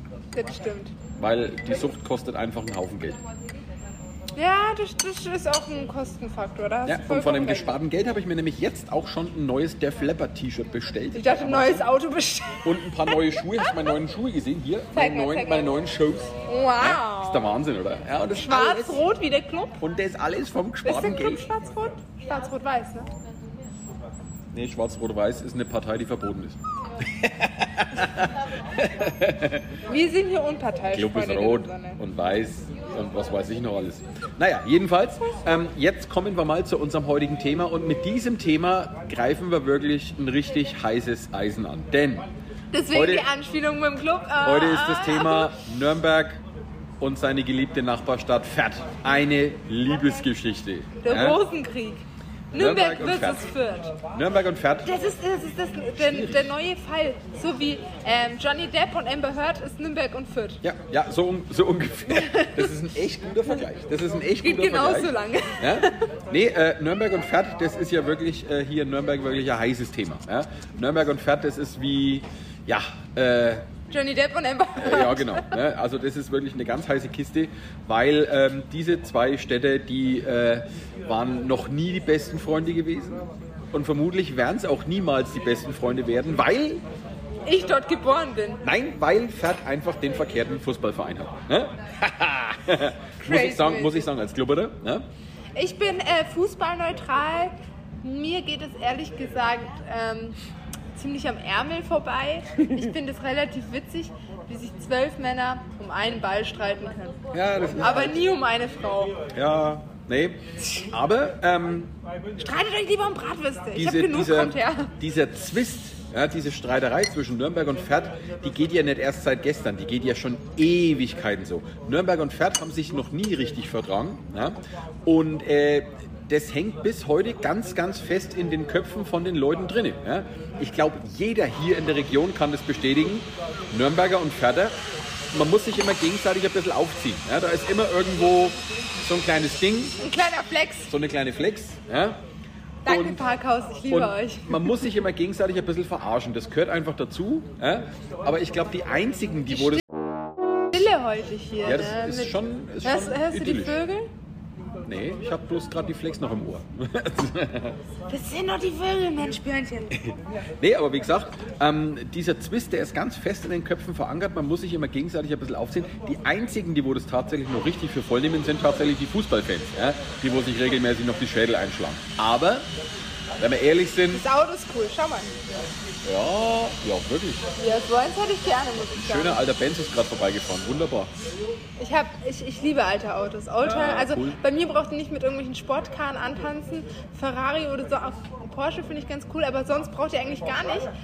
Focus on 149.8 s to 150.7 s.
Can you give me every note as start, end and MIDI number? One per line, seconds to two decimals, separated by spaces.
149.90 150.26 39
150.38 150.66 46
150.38 150.66 64
150.38 150.66 66